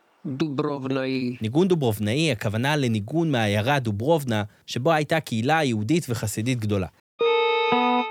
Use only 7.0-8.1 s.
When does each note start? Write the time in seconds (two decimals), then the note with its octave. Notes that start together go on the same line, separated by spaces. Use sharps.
7.21 A4 A#4 D#6
7.72 B3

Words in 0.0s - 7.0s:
דוברובנאי. ניגון דוברובנאי, הכוונה לניגון מהעיירה דוברובנה, שבו הייתה קהילה יהודית וחסידית גדולה.